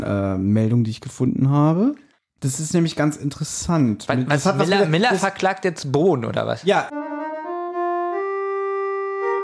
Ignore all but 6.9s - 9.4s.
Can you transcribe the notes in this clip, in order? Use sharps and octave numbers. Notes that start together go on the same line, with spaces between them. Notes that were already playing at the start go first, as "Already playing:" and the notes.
D4
D#4
D4
D#4
D#4
F4
F4
G4
A#4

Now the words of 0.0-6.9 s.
äh, Meldung, die ich gefunden habe, das ist nämlich ganz interessant. Was, was, hat was Miller, mit- Miller das, verklagt jetzt Bohn oder was? Ja,